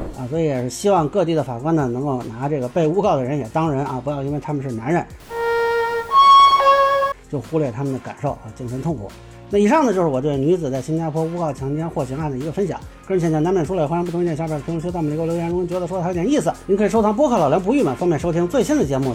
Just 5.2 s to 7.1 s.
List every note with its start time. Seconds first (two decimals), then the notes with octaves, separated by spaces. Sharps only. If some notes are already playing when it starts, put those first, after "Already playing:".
5.34 A#4
6.12 C#6
6.63 C#5